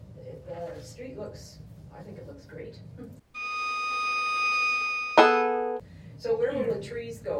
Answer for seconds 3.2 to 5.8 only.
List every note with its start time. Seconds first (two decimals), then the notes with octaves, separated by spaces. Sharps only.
3.41 D#6
5.18 B3 G#4 A4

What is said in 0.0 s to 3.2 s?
The street looks, I think it looks great.